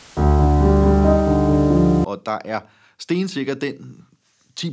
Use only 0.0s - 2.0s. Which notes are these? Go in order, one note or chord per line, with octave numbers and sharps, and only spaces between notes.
D2
D3
G3
G3
D#4
D3
D3
F3